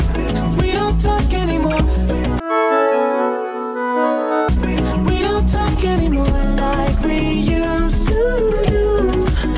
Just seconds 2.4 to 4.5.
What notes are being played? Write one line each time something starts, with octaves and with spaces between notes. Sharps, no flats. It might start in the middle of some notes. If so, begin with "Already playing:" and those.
Already playing: E4
A4 C#6
C#4 A5
B3 G#5
F#4
A4
A4
A4
B3
B3 B4
D#4 B4
C#5
A4
F#5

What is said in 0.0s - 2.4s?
We don't talk anymore.